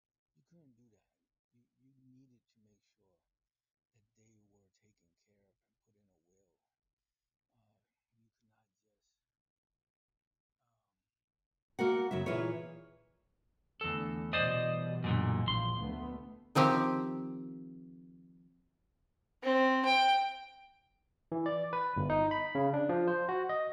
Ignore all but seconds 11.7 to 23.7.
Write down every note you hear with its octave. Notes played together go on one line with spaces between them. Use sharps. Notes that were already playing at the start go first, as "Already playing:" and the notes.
A#3 F#4 A#4 F#5
F#2 C#3 F#3 E5
A#2 E3 F4 G#4 B4 C#5
E2 D3 A3 A4
B2 E3 G3 C5 D5 D#5
F#2 A#2 D3
A#1 E2 F3 C6
D2 A3 B3
D#3 F3 C4 G4
C4
G5
E3
D5
B4
G1
D#4
B5
C#3
D4
F3
C5
F#4
D#5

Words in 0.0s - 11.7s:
you couldn't do that. You you needed to make sure that they were taken care of and put in a will. Uh, you could not just um,